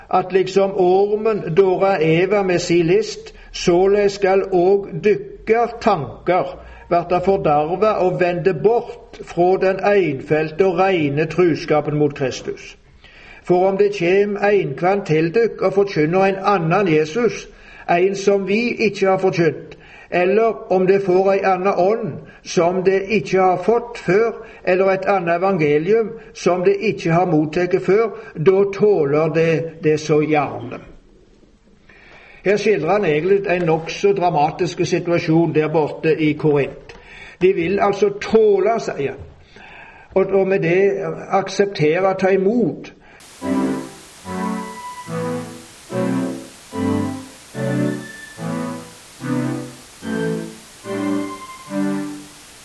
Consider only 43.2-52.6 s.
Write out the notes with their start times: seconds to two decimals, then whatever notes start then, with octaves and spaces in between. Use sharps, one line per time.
43.41 F#2 D3 G3 C4 E4 B5
44.24 F#2 F#3 A3 B5
45.06 A2 E3 B3
45.89 B2 F#3 A3 C4 E4
46.71 G2 D3 A3 C4 B5
47.53 C3 F#3 A3 D4 A6
48.36 A2 E3 B3
49.19 C3 E3 B3 D4
50.01 F#2 E3 A3 G6
50.83 A2 G3 D4 C6
51.66 D3 G3 D4